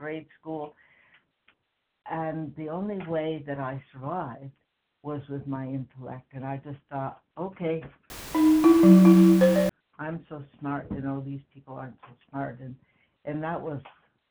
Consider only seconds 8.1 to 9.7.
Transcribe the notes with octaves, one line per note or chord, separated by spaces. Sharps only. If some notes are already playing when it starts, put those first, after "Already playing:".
D#4
E4
F#3
E4
C5
D5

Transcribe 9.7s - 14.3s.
I'm so smart, you know, these people aren't so smart. And and that was